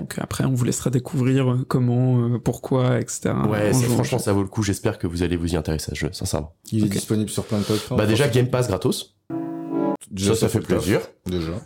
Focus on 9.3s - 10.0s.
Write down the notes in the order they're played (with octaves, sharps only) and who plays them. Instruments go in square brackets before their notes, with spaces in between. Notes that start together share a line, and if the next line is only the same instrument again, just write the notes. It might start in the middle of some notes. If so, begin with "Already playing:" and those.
Already playing: [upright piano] C#3 E3
[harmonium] D3 G3 C#4 E4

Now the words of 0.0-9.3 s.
Donc après on vous laissera découvrir euh, comment, euh, pourquoi, etc. Ouais, franchement ça vaut le coup. J'espère que vous allez vous y intéresser à ce jeu, sincèrement. Il est disponible sur plein de plateformes. Bah déjà Game Pass gratos.